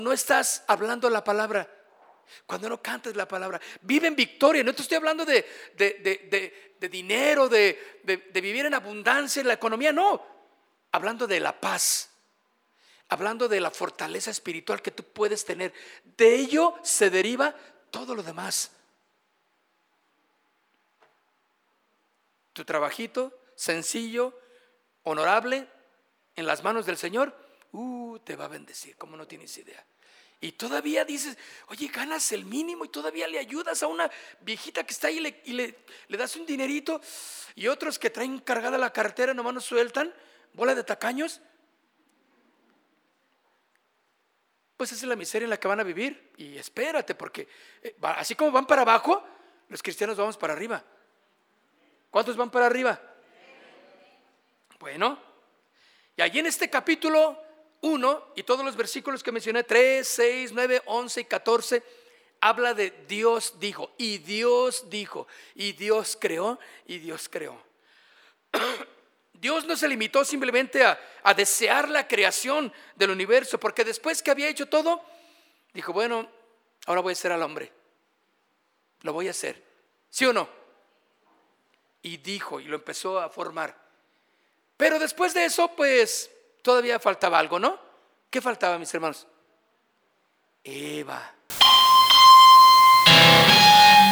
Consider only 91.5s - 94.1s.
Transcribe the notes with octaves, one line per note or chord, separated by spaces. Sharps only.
C6
C6
C3 E3
G2 G#5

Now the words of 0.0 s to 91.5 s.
no estás hablando la palabra, cuando no cantas la palabra. Vive en victoria. No te estoy hablando de, de, dinero, de, vivir en abundancia en la economía, no. Hablando de la paz, hablando de la fortaleza espiritual que tú puedes tener. De ello se deriva todo lo demás. tu trabajito sencillo, honorable, en las manos del Señor, uh, te va a bendecir, como no tienes idea. Y todavía dices, oye, ganas el mínimo y todavía le ayudas a una viejita que está ahí y le, das un dinerito. Y otros que traen cargada la cartera, nomás nos sueltan, bola de tacaños. Pues esa es la miseria en la que van a vivir. Y espérate, porque eh, así como van para abajo, los cristianos vamos para arriba. ¿Cuántos van para arriba? Bueno, y allí en este capítulo 1 y todos los versículos que mencioné, 3, 6, 9, 11 y 14, habla de Dios dijo, y Dios dijo, y Dios creó, y Dios creó. Dios no se limitó simplemente a, a, desear la creación del universo, porque después que había hecho todo, dijo, bueno, ahora voy a ser al hombre. Lo voy a hacer. ¿Sí o no? y dijo y lo empezó a formar. Pero después de eso, pues todavía faltaba algo, ¿no? ¿Qué faltaba, mis hermanos? Eva.